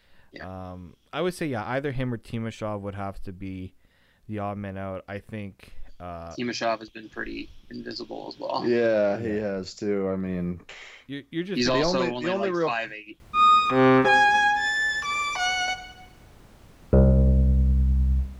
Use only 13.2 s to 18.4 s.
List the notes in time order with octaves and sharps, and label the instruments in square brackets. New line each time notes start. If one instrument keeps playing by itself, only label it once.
[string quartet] D#6
C3
G#5
A6
D6
F#5
[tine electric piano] C2